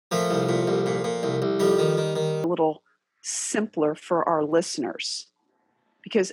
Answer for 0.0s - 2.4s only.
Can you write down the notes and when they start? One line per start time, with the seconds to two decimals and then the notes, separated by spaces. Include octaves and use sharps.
0.11 A#2 F3 A3
0.31 C2
0.49 A#2
0.68 C2
0.86 A#2
1.04 A#2
1.23 C2
1.42 C2
1.60 F2 G3
1.79 D#3
1.97 D#3
2.16 D#3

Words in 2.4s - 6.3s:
little simpler for our listeners because